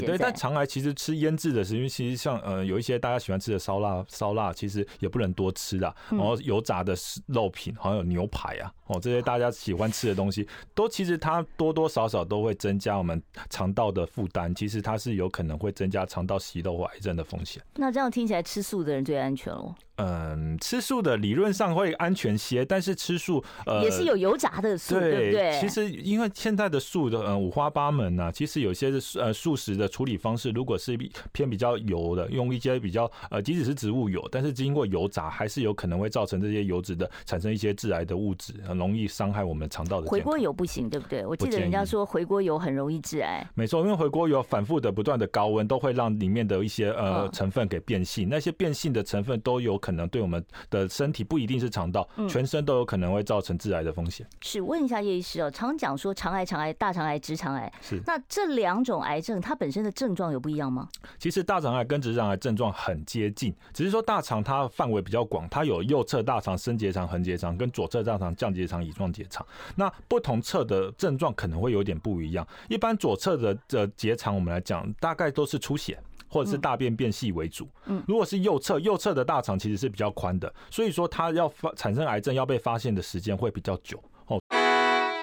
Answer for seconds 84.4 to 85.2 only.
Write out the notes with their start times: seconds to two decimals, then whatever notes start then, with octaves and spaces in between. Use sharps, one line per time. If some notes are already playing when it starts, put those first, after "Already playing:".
84.52 B3 E4 F#4 G#4 F#5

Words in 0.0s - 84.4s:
对，但肠癌其实吃腌制的是，因为，其实像呃有一些大家喜欢吃的烧腊烧腊，其实也不能多吃啦。然后油炸的肉品，好像有牛排啊。哦，这些大家喜欢吃的东西，都其实它多多少少都会增加我们肠道的负担。其实它是有可能会增加肠道息肉或癌症的风险。那这样听起来，吃素的人最安全哦。嗯，吃素的理论上会安全些，但是吃素呃也是有油炸的素，对，对不对？其实因为现在的素的嗯五花八门呐、啊，其实有些是呃素食的处理方式，如果是偏比较油的，用一些比较呃即使是植物油，但是经过油炸，还是有可能会造成这些油脂的产生一些致癌的物质，很容易伤害我们肠道的。回锅油不行，对不对？我记得人家说回锅油很容易致癌。没错，因为回锅油反复的不断的高温，都会让里面的一些呃成分给变性，那些变性的成分都有可能对我们。的身体不一定是肠道，全身都有可能会造成致癌的风险。是，问一下叶医师哦，常讲说肠癌、肠癌、大肠癌、直肠癌，是那这两种癌症它本身的症状有不一样吗？其实大肠癌跟直肠癌症状很接近，只是说大肠它范围比较广，它有右侧大肠升结肠、横结肠跟左侧大肠降结肠、乙状结肠。那不同侧的症状可能会有点不一样。一般左侧的的结肠，我们来讲，大概都是出血。或者是大便变细为主。嗯，如果是右侧，右侧的大肠其实是比较宽的，所以说它要发产生癌症要被发现的时间会比较久哦。